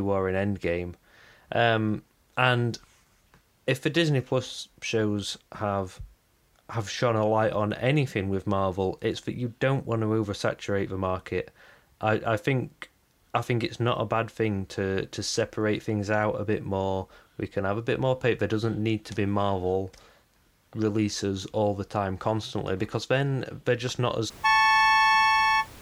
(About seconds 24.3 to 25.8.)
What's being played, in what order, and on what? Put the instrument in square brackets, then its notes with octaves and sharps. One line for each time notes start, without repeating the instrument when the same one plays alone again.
[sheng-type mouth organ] A5 C#6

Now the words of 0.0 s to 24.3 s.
War and Endgame. Um, and if the Disney Plus shows have have shone a light on anything with Marvel, it's that you don't want to oversaturate the market. I, I think I think it's not a bad thing to, to separate things out a bit more. We can have a bit more paper. There doesn't need to be Marvel releases all the time, constantly, because then they're just not as